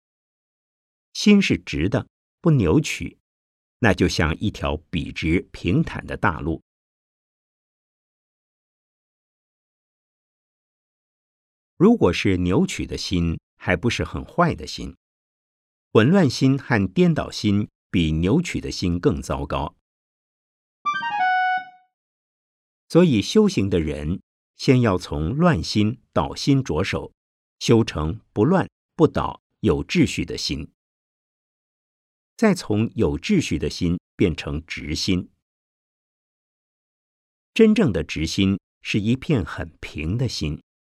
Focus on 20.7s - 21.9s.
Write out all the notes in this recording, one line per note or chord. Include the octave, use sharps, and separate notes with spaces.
D6
G6
A#5
G#5
F#5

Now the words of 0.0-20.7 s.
心是直的，不扭曲，那就像一条笔直平坦的大路。如果是扭曲的心，还不是很坏的心。混乱心和颠倒心比扭曲的心更糟糕。